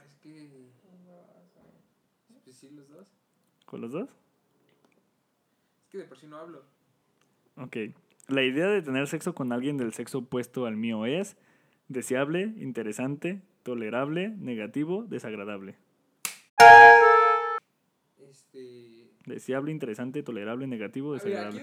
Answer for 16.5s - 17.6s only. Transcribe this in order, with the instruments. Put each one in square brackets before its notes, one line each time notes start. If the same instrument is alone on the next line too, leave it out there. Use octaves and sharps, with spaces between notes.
[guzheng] A#4 [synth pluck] F5 [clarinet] G#5
[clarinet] A4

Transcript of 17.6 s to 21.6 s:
Este. Deseable, interesante, tolerable, negativo, mira, aquí desagradable.